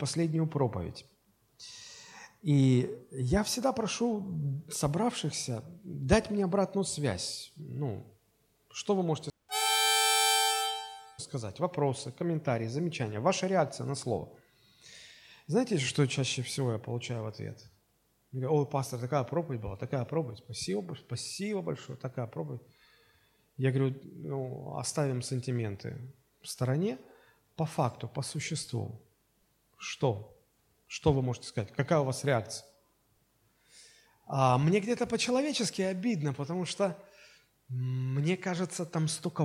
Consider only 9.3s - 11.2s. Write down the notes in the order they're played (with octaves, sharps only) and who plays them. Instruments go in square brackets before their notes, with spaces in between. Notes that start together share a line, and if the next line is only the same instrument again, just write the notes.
[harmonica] A4 G5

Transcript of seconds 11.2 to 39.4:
сказать? Вопросы, комментарии, замечания, ваша реакция на слово. Знаете, что чаще всего я получаю в ответ? Я говорю, ой, пастор, такая проповедь была, такая проповедь, спасибо, спасибо большое, такая проповедь. Я говорю, ну, оставим сантименты в стороне, по факту, по существу. Что? Что вы можете сказать? Какая у вас реакция? А мне где-то по-человечески обидно, потому что мне кажется, там столько